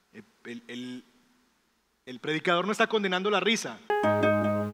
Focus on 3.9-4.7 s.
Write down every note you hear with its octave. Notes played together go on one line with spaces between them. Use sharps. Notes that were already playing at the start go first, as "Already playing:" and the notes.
Already playing: G#4
G#2 G#3 D#4
D#4
D#4